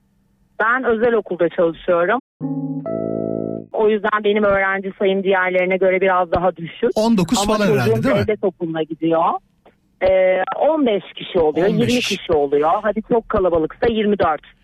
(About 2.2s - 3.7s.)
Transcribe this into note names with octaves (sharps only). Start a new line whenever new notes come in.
D#3 C4 C#4
A1 E5